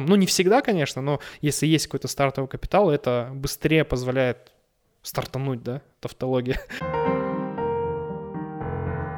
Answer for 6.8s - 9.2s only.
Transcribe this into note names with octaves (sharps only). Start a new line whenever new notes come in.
D#2 C5
A#4
G3 C4 C5
D#3
F1 A#3 A#4
D#2
G3
D#3
F1
D#2